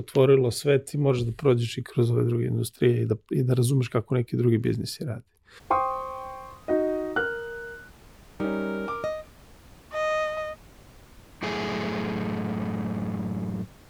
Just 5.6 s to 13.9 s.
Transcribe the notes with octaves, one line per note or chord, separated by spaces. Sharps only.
C5 G5 C6 C#6 D#6
D#4 F#4 D#5
A#4 F6 F#6
G3 C#4 D#4 A#4
D6
D#5
D#5
F#2 A2 A3 G#4